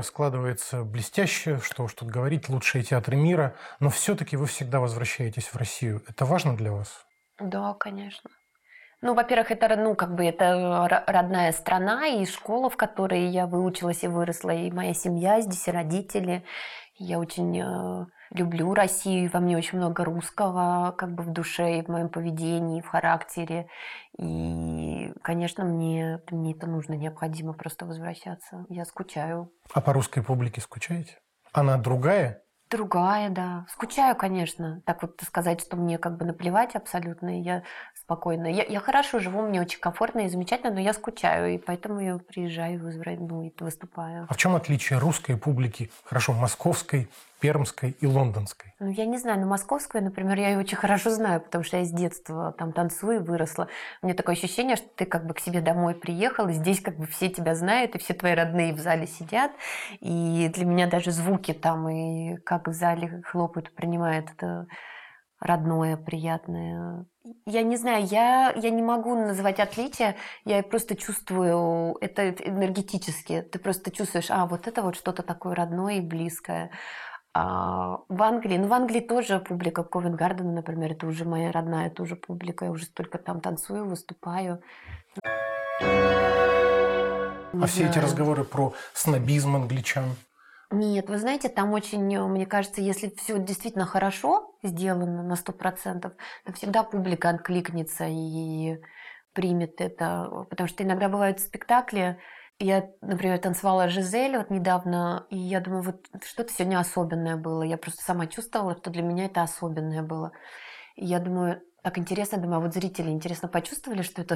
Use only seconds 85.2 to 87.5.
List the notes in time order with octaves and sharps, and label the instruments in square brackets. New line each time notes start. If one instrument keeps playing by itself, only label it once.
[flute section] C#5 E5 C#6 [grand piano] G#6 A6 D7
[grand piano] G1 C#2 G2 [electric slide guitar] F#4 [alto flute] B4